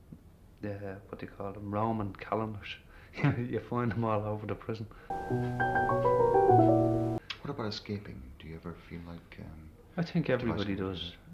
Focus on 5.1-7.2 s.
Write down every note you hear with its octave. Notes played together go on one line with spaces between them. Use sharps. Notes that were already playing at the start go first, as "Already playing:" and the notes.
Already playing: G5 G6
B2
G5 G6
G5 G6
B2 C#5 C#6
B4 B5
A#4 A#5
G4 G5
A#2 F#4 F#5
E4 E5
D5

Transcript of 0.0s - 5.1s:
uh, what do you call them, Roman calendars. you find them all over the prison.